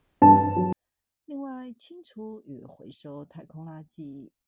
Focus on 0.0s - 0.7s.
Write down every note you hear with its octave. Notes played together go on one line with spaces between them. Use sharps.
G2 A5
F#3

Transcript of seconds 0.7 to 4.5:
另外，清除与回收太空垃圾，